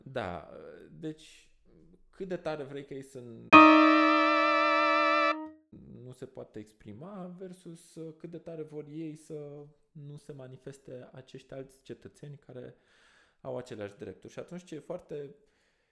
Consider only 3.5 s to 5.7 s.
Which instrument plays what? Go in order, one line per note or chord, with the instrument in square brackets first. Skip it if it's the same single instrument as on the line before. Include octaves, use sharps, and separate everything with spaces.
[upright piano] D#4 [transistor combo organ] D5 E5 [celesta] C#6 D#6 D#7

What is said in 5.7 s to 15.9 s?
nu se poată exprima versus cât de tare vor ei să nu se manifeste acești alți cetățeni care au aceleași drepturi. Și atunci ce e foarte